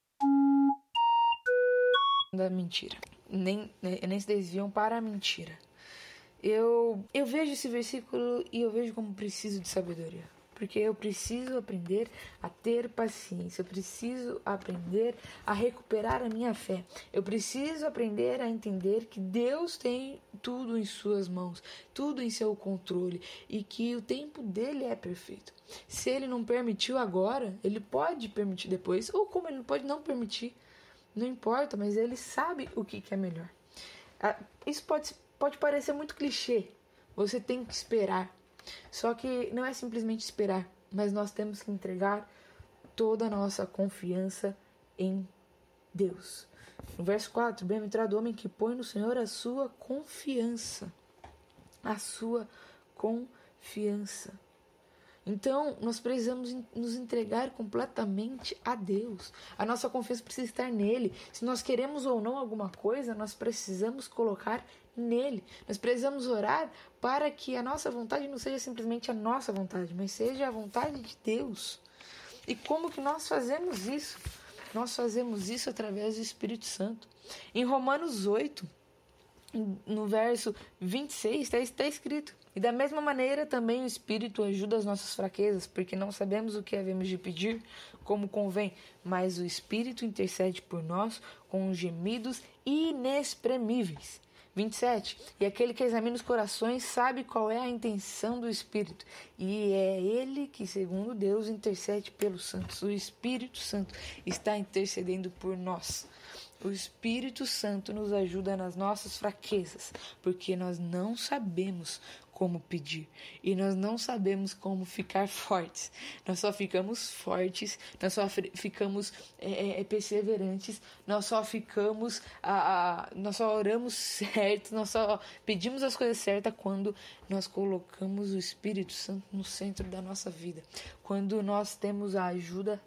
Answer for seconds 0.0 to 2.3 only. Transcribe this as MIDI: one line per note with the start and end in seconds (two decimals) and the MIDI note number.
0.22 0.69 61
0.95 1.32 82
1.46 1.94 71
1.94 2.19 85